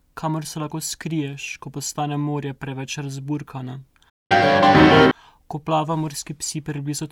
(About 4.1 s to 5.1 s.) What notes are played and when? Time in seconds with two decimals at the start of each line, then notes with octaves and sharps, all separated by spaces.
4.31 G2 F#3 F5 G5
4.42 D3 C#5
4.63 G2 D4 G4 G5 C6
4.74 F1 D#2 F#3 B3 D#4 C5
4.90 D#2 C3 A3 A#4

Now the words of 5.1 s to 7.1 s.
ko plava morski psi preblizu